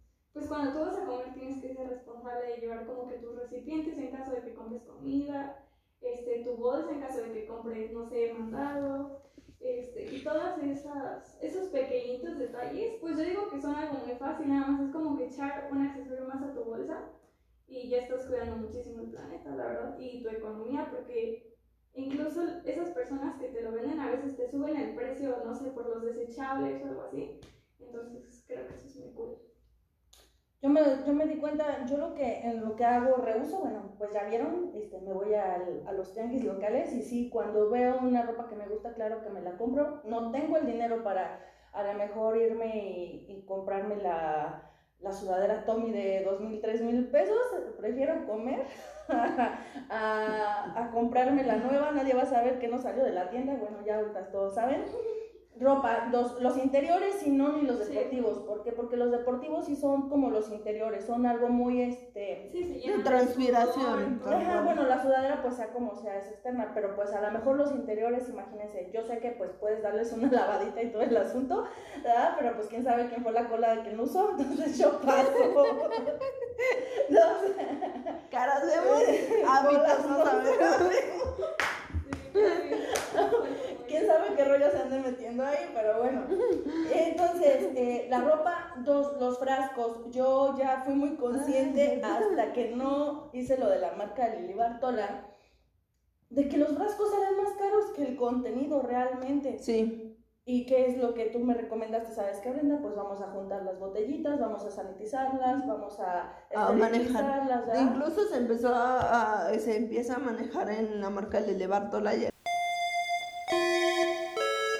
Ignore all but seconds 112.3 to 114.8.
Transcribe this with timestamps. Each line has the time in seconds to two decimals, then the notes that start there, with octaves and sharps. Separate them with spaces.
112.46 F5
113.48 F4 E5 F#5
114.37 A4 C#5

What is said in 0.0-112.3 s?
pues cuando tú vas a comer tienes que ser responsable de llevar como que tus recipientes en caso de que compres comida, este, tu bolsa en caso de que compres, no sé, mandado, este, y todas esas, esos pequeñitos detalles, pues yo digo que son algo muy fácil, nada más es como que echar un accesorio más a tu bolsa y ya estás cuidando muchísimo el planeta, la verdad, y tu economía, porque incluso esas personas que te lo venden a veces te suben el precio, no sé, por los desechables o algo así, entonces creo que eso es muy cool. Yo me, yo me di cuenta, yo lo que, en lo que hago reuso, bueno, pues ya vieron, este, me voy al- a los tianguis locales y sí, cuando veo una ropa que me gusta, claro que me la compro. No tengo el dinero para a lo mejor irme y, y comprarme la, la sudadera Tommy de dos mil, tres mil pesos, prefiero comer a, a comprarme la nueva, nadie va a saber que no salió de la tienda, bueno, ya ahorita todos saben. Ropa, los, los interiores y no ni los Sí. deportivos, ¿por qué? Porque los deportivos sí son como los interiores, son algo muy, este... Sí, de transpiración. Ajá, bueno, la sudadera pues sea como sea, es externa, pero pues a lo mejor los interiores, imagínense, yo sé que pues puedes darles una lavadita y todo el asunto, ¿verdad? Pero pues quién sabe quién fue la cola de quien lo usó, entonces yo paso. no sé. Caras vemos, hábitos no sabemos. Quién sabe qué rollo se ande metiendo ahí, pero bueno. Entonces, eh, la ropa, dos, los frascos, yo ya fui muy consciente hasta que no hice lo de la marca Lili Bartola, de que los frascos eran más caros que el contenido realmente. Sí, ¿Y qué es lo que tú me recomendaste? ¿Sabes qué, Brenda? Pues vamos a juntar las botellitas, vamos a sanitizarlas, vamos a a manejar. Incluso se empezó a, a- se empieza a manejar en la marca Lele Bartola, ya